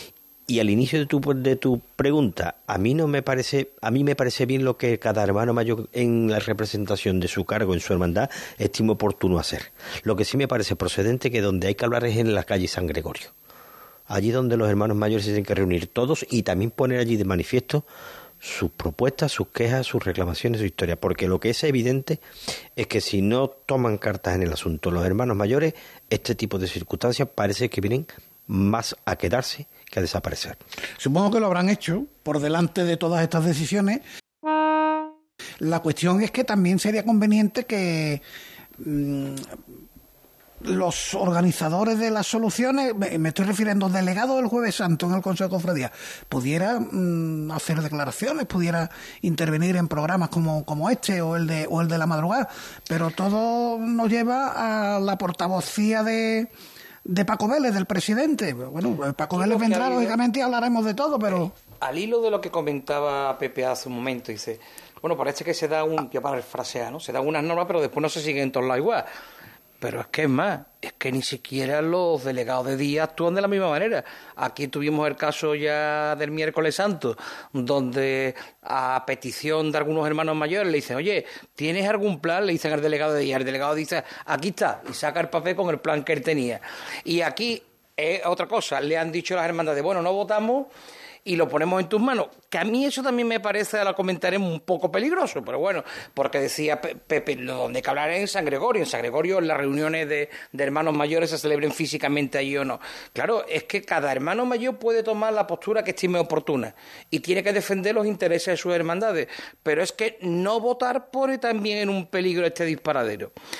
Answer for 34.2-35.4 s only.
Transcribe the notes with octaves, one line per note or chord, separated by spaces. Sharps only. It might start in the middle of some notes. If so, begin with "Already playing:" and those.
D#4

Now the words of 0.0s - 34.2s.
Y al inicio de tu, de tu pregunta, a mí no me parece, a mí me parece bien lo que cada hermano mayor en la representación de su cargo en su hermandad estime oportuno hacer. Lo que sí me parece procedente que donde hay que hablar es en la calle San Gregorio. Allí donde los hermanos mayores se tienen que reunir todos y también poner allí de manifiesto sus propuestas, sus quejas, sus reclamaciones, su historia, porque lo que es evidente es que si no toman cartas en el asunto los hermanos mayores, este tipo de circunstancias parece que vienen más a quedarse que a desaparecer. Supongo que lo habrán hecho por delante de todas estas decisiones.